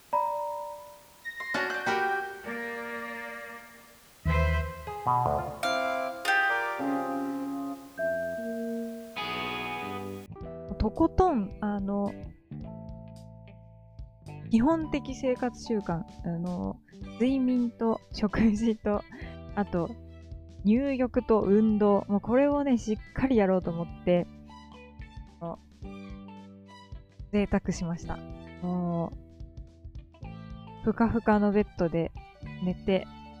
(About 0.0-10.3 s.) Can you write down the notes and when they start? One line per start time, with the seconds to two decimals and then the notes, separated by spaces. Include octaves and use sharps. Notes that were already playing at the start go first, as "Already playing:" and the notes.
0.13 D5 A#5 B5
1.24 A#6
1.40 C6
1.54 C#4 D4 F#4 A5
1.70 D4 F#6 G6
1.86 F#4 G4 A#4 G5 B5
2.43 A#3 D5
4.25 D#2 E3 B4 C5 E5
4.87 G#4
5.07 B2
5.26 D2
5.39 F4
5.63 C4 E4 F5 D6
6.25 F4 G4 G#4
6.49 A#4 D5 D6
6.79 C#3 F3 C4 G#4
7.98 F2 E5 G6
8.37 A#3
9.17 B1 B3 G#4
9.81 G2